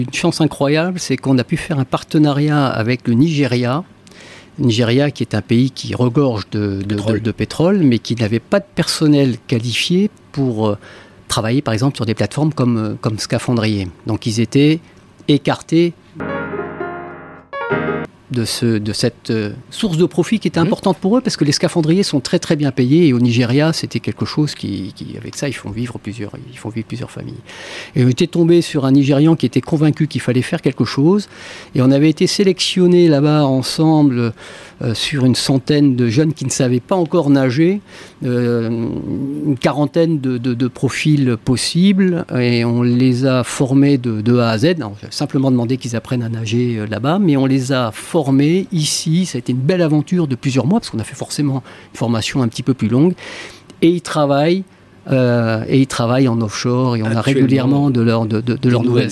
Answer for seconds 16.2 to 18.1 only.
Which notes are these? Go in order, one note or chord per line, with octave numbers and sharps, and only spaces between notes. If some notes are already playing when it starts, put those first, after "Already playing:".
Already playing: F1 F2 D#3 G#3 C#4
C#5
A#4
G#4
F4
F4
C#5
A#4
F2 D#3 A#3 G#4
G#4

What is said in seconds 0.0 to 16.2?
une chance incroyable, c'est qu'on a pu faire un partenariat avec le Nigeria. Nigeria qui est un pays qui regorge de, de, pétrole. mais qui n'avait pas de personnel qualifié pour travailler par exemple sur des plateformes comme, comme Scaphandrier. Donc ils étaient écartés